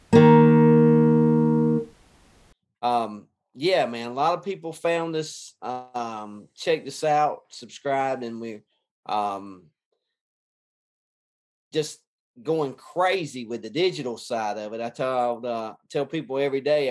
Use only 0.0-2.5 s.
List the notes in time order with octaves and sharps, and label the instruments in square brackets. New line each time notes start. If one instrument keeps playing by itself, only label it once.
[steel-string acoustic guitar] D#3 A#3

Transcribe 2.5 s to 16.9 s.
um, yeah, man, a lot of people found us, um, checked us out, subscribed, and we um, just going crazy with the digital side of it. I told uh, tell people every day.